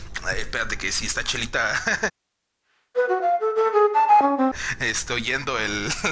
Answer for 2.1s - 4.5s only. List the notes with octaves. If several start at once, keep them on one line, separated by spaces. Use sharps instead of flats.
B4
F#4
F5
A4
A4
G#4
A5
G#5
C#4
C4